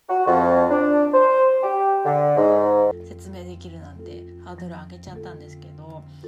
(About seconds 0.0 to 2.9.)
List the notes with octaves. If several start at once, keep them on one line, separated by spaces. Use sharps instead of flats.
F#4
F2
D4
C5
G4
D3
G#2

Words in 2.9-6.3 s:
説明できるなんてハードル上げちゃったんですけど